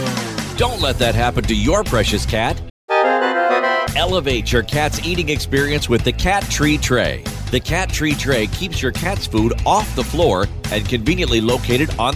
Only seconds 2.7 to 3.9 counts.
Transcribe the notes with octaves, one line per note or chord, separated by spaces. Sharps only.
G4 A#4 D#5 G#5 A5
C4 G#4 C5 F5
C4 F#4 B4 C5 A5 F#6
F4 C5
B3 F#4 C5 D5 E5 D#6
C5 E5 G5 B5 C6